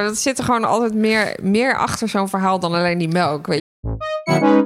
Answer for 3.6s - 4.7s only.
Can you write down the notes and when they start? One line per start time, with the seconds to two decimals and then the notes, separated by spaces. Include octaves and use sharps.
3.83 A1
4.00 D#5
4.26 B2 D#3 F#3 E4 C#7
4.40 G#3 C#4 D#4 B4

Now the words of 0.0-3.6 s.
Dat zit er gewoon altijd meer, meer achter zo'n verhaal dan alleen die melk, weet